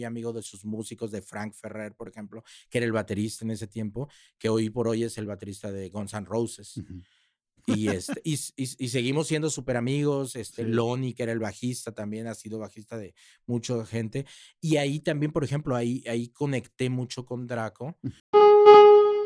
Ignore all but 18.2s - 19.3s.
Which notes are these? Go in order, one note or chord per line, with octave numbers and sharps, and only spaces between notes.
G#4
G#4